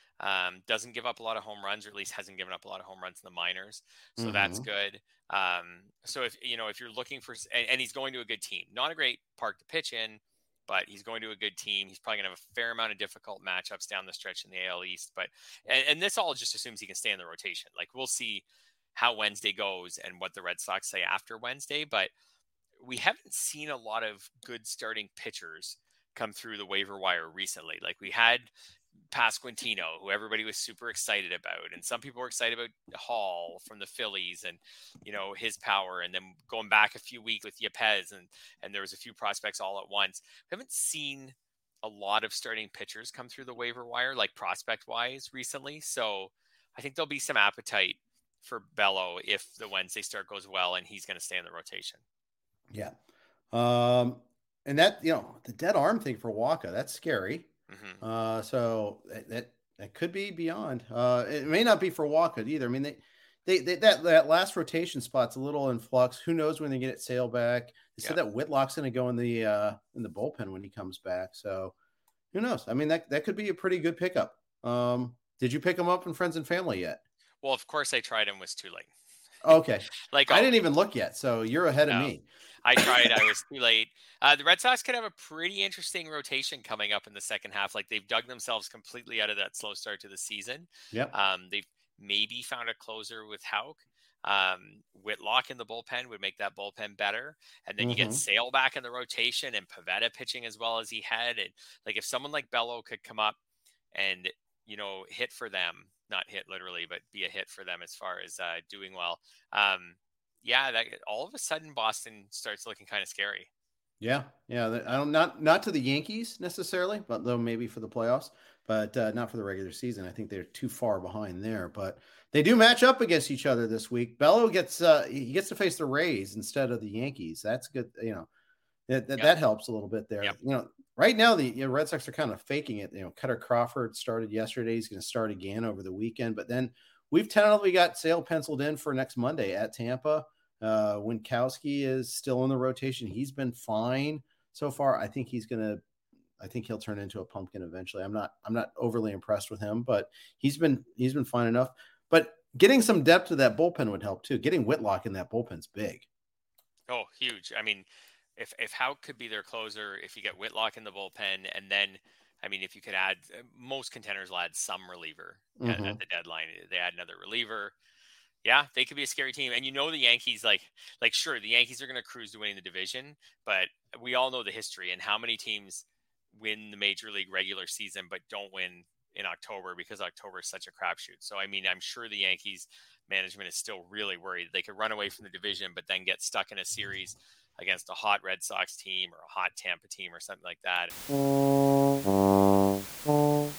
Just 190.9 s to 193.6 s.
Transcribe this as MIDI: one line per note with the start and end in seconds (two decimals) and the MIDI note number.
191.11 191.99 49
192.05 192.78 43
193.06 193.47 50